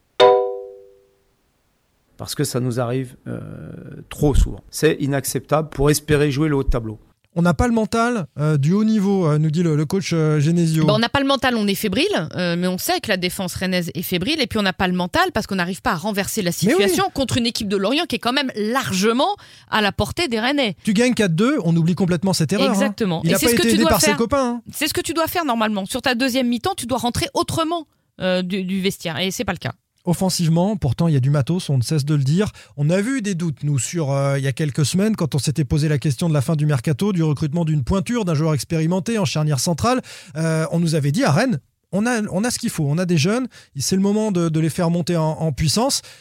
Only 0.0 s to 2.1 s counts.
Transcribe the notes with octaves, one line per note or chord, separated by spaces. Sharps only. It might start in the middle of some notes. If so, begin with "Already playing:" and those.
G4 B4 D#5 F#5 B5